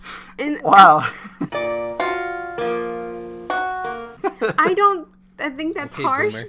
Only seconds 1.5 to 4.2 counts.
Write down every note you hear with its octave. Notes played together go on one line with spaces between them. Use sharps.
A#2 D5
F4 F#4
F3 A#3
F#4
A#3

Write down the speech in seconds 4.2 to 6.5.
I don't I think that's Okay, harsh, boomer.